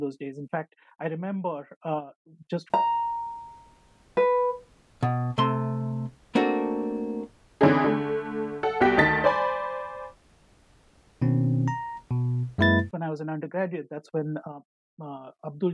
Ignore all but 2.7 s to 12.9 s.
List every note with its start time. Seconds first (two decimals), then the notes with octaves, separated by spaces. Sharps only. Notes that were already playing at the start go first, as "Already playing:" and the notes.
2.74 A#5
4.17 B4
5.03 B2
5.38 C3 A3 C6
6.35 A3 A#3 C4 D4 F#4
7.61 D3 E3 C4 C#4 D#4 G#4
7.84 D3 A3
8.63 A4 F#5
8.81 C2 B3 F#4 G4 G5 B6
8.97 D2 D#3 D#5 A5 A6 B6
9.24 C5 D5 G#5 B5
11.22 B2 D#3 C4 C#4
11.68 A#5
12.10 B2
12.58 F#2 G#3 A#3 E4 B4 A6